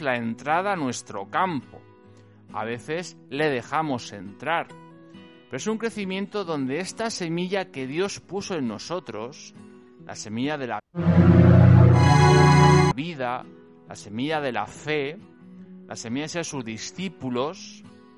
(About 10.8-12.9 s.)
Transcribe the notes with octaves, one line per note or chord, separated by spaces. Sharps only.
F#2 B2 E3 F3
F2 D3 F#4 G#5 B5 C7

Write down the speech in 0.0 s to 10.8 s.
la entrada a nuestro campo. A veces le dejamos entrar. Pero es un crecimiento donde esta semilla que Dios puso en nosotros, la semilla de la